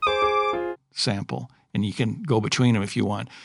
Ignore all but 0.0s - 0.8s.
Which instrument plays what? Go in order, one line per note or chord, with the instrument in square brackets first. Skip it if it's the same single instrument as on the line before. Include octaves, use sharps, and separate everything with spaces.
[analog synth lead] D#6
[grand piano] G#4 C5 [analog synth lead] D6
[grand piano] G#4 C5
F4 G#4